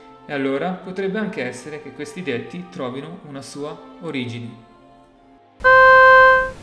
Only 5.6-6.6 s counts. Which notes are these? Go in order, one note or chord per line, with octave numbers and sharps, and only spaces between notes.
C5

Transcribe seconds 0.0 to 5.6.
E allora potrebbe anche essere che questi detti trovino una sua origine.